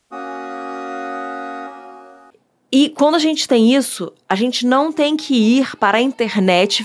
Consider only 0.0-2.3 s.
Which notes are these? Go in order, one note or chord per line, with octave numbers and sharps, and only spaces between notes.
A#3 C#4 F#4 D#6